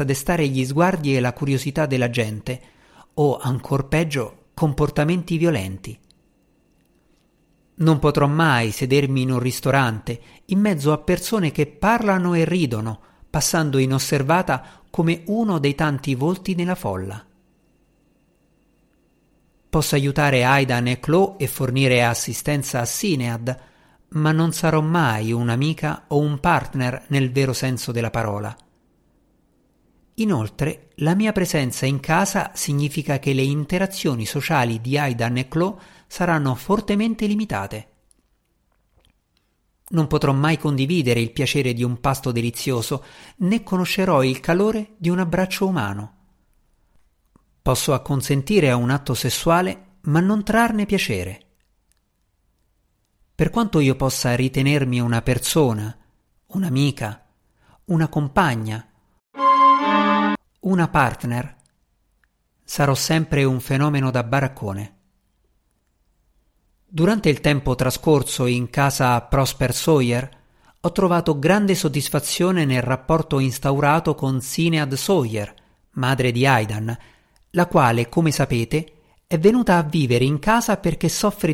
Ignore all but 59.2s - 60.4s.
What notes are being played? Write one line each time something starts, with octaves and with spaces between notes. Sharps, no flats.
C#4 C6
G#3 D4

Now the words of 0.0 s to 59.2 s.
destare gli sguardi e la curiosità della gente, o ancor peggio comportamenti violenti. Non potrò mai sedermi in un ristorante in mezzo a persone che parlano e ridono, passando inosservata come uno dei tanti volti nella folla. Posso aiutare Aidan e Chloe e fornire assistenza a Sinead, ma non sarò mai un'amica o un partner nel vero senso della parola. Inoltre, la mia presenza in casa significa che le interazioni sociali di Aidan e Chloe saranno fortemente limitate. Non potrò mai condividere il piacere di un pasto delizioso, né conoscerò il calore di un abbraccio umano. Posso acconsentire a un atto sessuale, ma non trarne piacere. Per quanto io possa ritenermi una persona, un'amica, una compagna,